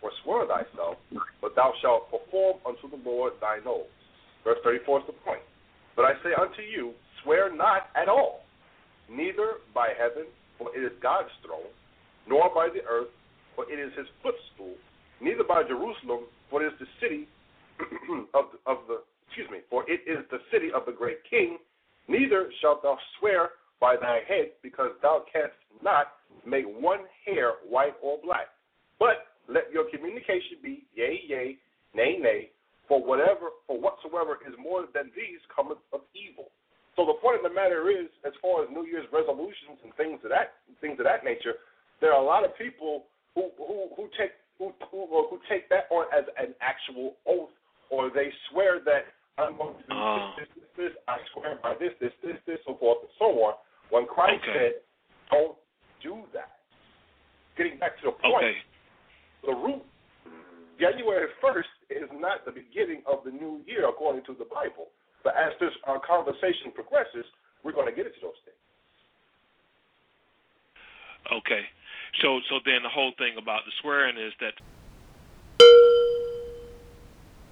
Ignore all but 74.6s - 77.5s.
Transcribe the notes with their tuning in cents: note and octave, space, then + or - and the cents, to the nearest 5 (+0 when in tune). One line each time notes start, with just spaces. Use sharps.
A#4 +40